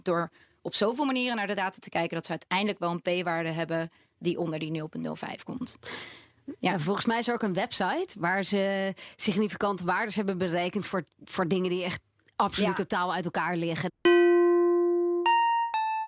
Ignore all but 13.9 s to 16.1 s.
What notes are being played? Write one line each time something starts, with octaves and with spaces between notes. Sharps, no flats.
F4
A#5
A5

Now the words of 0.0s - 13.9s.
Door op zoveel manieren naar de data te kijken dat ze uiteindelijk wel een p-waarde hebben die onder die 0,05 komt. Ja. volgens mij is er ook een website waar ze significante waarden hebben berekend voor, voor dingen die echt absoluut totaal uit elkaar liggen.